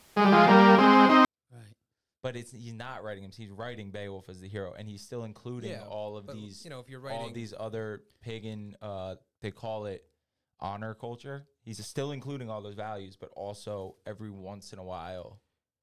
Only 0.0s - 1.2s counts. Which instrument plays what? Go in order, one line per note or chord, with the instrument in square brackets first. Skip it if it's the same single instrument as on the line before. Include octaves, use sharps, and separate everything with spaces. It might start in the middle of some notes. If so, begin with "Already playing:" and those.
[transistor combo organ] G#3
G3
F3 G#3
G3 A#3
G#3 C4
C4 D#4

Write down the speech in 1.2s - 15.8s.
Right. But it's he's not writing him. He's writing Beowulf as the hero, and he's still including Yeah, all of but, these. you know, if you're all writing- of these other pagan, uh, they call it honor culture. He's still including all those values, but also every once in a while,